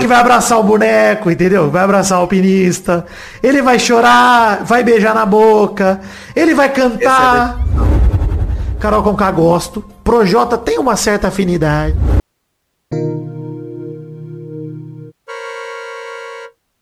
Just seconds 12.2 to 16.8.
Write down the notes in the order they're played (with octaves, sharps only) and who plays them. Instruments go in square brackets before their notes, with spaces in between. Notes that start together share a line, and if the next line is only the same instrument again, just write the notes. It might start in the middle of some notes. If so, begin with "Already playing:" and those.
[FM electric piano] B2 D3 D#3 D#4 F4 A#4
[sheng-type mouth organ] A#4 C5 C#5 B5 C#6 F6